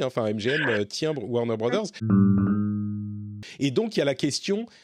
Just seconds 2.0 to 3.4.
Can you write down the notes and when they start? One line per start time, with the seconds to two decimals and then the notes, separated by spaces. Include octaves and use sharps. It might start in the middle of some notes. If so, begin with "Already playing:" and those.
Already playing: A2
2.10 G2
2.38 G2
2.47 G#2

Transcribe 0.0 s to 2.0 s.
Hein. Enfin, MGM euh, tient Warner Brothers.